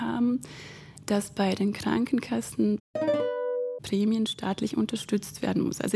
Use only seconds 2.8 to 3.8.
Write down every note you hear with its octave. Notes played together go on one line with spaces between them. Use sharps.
D#5
D#4
D5
D4
B4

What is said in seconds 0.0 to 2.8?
haben, dass bei den Krankenkassen